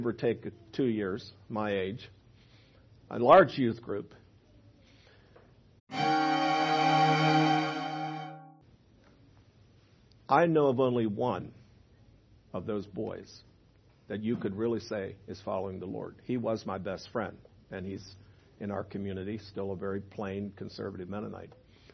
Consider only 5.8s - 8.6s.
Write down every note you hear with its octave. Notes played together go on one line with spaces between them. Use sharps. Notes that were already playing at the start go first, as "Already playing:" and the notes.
D#3 C#4 F#5 G5